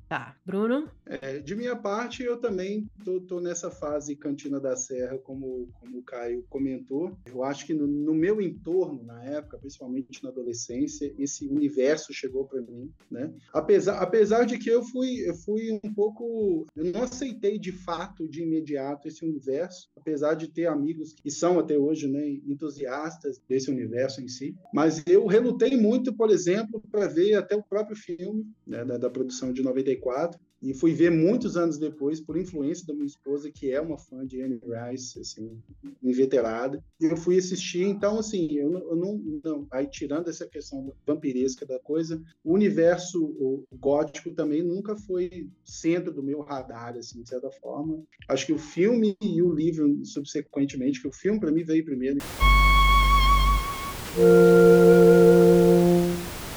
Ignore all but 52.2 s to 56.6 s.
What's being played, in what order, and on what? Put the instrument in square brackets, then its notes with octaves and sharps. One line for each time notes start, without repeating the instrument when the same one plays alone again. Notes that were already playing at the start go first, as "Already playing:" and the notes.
[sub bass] G1 [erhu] C#6
[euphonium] F3 [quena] A#4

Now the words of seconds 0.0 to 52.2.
Tá. Bruno? É, de minha parte, eu também tô, tô nessa fase Cantina da Serra, como, como o Caio comentou. Eu acho que no, no meu entorno, na época, principalmente na adolescência, esse universo chegou para mim, né? Apesar, apesar de que eu fui, eu fui um pouco... Eu não aceitei de fato, de imediato, esse universo, apesar de ter amigos que são até hoje né, entusiastas desse universo em si. Mas eu relutei muito, por exemplo, para ver até o próprio filme né, da, da produção de 94, e fui ver muitos anos depois, por influência da minha esposa, que é uma fã de Anne Rice, assim, inveterada. E eu fui assistir, então, assim, eu, eu não, não. Aí, tirando essa questão vampiresca da coisa, o universo gótico também nunca foi centro do meu radar, assim, de certa forma. Acho que o filme e o livro, subsequentemente, que o filme para mim veio primeiro,